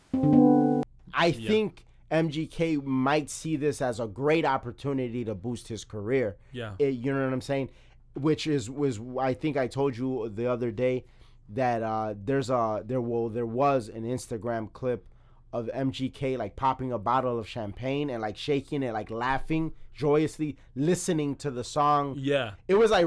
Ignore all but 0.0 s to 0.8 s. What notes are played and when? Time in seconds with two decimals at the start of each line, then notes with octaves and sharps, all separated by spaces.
0.14 C4
0.23 D3
0.33 B3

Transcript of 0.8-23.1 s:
i think mgk might see this as a great opportunity to boost his career Yeah. It- you know what i'm saying which is was i think i told you the other day that uh there's a there will there was an instagram clip of mgk like popping a bottle of champagne and like shaking it like laughing joyously listening to the song yeah. it was like